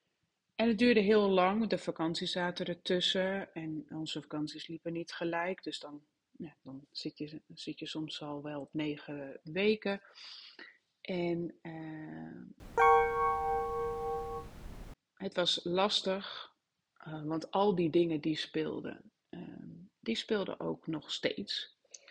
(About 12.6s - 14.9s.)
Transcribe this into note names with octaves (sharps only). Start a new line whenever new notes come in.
A#4 G5 C#6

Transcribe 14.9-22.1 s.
het was lastig, uh, want al die dingen die speelden, uh, die speelden ook nog steeds